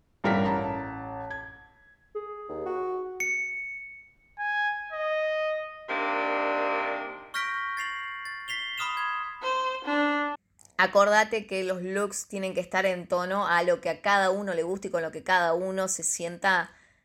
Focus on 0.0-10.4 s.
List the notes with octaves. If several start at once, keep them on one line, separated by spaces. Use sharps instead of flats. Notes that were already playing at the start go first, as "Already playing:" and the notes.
A1 G2 G3 A#4 A#5 B6
A1 A5 A#5
G#6
G#4
D#2
F#4
C#7
G#5
D#5
C3 D#3 A#3 D4
C#6 F6 G6 A#6 B6 D7
A6 C7 F7 F#7
A6
B6 C7 F7 G7
B5 C6 D#6 F6 E7 F7
G#6
C5
D4